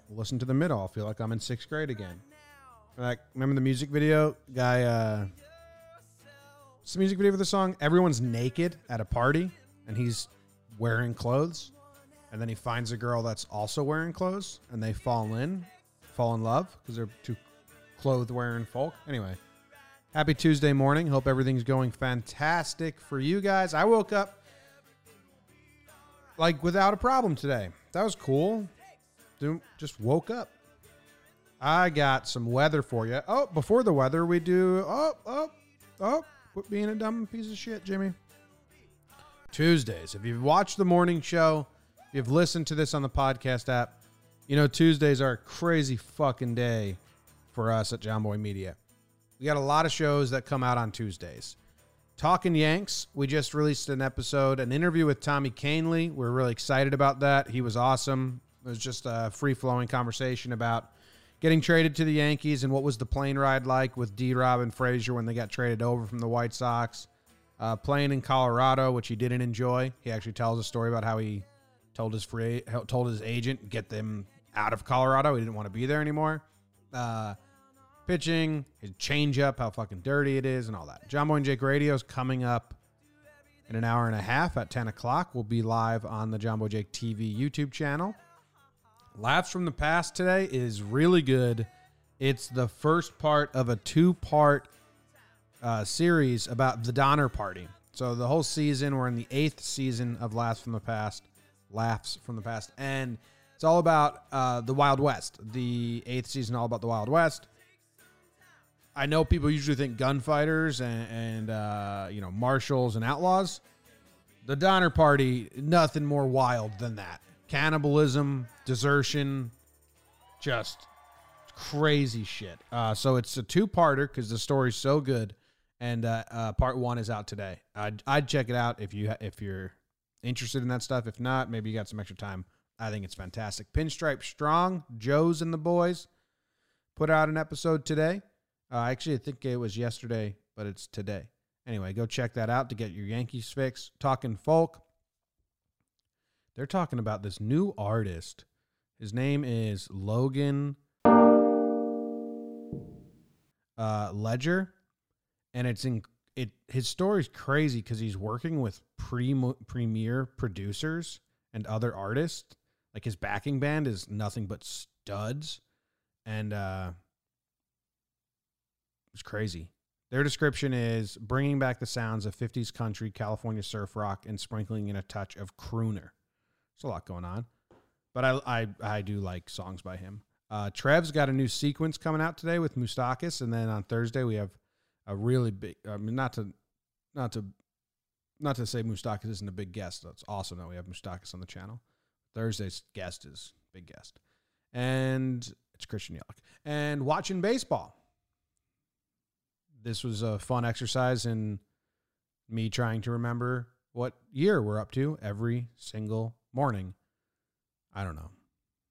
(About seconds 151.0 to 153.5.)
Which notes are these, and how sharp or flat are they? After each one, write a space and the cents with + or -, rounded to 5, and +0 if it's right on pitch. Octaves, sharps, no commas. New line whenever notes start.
A#3 +0 D4 +25 G4 +0